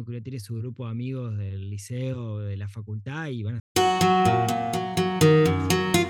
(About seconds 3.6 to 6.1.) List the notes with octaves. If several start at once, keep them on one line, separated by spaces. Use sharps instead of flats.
F#3 F#4
F#3
A#2
A#2
F#3
F#3
D#3
F#2
F#3
F4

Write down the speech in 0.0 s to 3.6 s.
Que uno tiene su grupo de amigos del liceo, de la facultad y van a